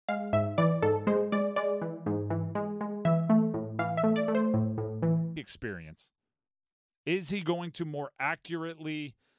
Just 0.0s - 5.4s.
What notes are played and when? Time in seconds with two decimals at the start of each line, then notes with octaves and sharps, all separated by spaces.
0.09 G#3 F5
0.33 G#2 E5
0.58 E3 D5
0.82 G#2 A4
1.07 G#3 C5
1.32 G#3 D5
1.56 G#3 D5
1.82 E3
2.06 G#2
2.30 E3
2.55 G#3
2.81 G#3
3.05 E3 E5
3.30 A3
3.54 A2
3.79 E3 F5
3.97 E5
4.04 A3
4.16 D5
4.28 A3
4.35 C5
4.54 A2
4.78 A2
5.03 E3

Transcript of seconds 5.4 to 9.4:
experience, is he going to more accurately